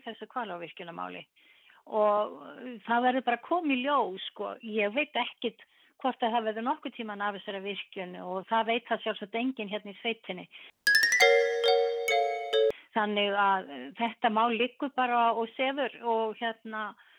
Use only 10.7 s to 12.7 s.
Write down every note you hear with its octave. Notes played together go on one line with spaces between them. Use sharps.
G#6
A6
A#6
B6
A#4 C#5 F#5 C7
A#4 C#5 F#5
A4 C#5 F5 C#7
A4 C#5